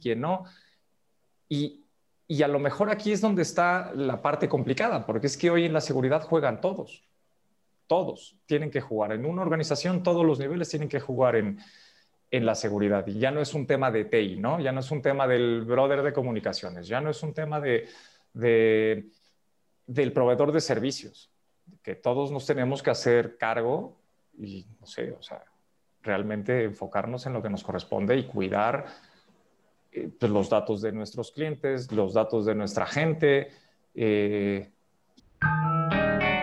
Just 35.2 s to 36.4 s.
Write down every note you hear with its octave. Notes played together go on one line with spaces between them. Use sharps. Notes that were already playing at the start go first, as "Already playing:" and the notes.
D#3 A5 D#6 G6
E3 E6
D#1 G3 G#3 C#4 D#4 D#5
F#3 D4 F#4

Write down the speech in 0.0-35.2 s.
quién no. Y, y a lo mejor aquí es donde está la parte complicada, porque es que hoy en la seguridad juegan todos. Todos tienen que jugar. En una organización, todos los niveles tienen que jugar en, en la seguridad. Y ya no es un tema de TI, ¿no? Ya no es un tema del brother de comunicaciones, ya no es un tema de, de del proveedor de servicios que todos nos tenemos que hacer cargo y, no sé, o sea, realmente enfocarnos en lo que nos corresponde y cuidar eh, pues, los datos de nuestros clientes, los datos de nuestra gente, eh, o